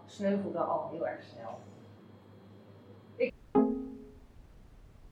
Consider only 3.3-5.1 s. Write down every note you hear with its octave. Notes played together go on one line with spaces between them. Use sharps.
A3 A#3 C4 G#4